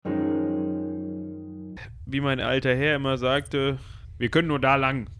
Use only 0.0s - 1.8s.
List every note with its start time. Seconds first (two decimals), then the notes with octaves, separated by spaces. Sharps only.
0.05 F#2 D#3 F3 G#3 C#4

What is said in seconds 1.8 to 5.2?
wie mein alter Herr immer sagte, wir können nur da lang,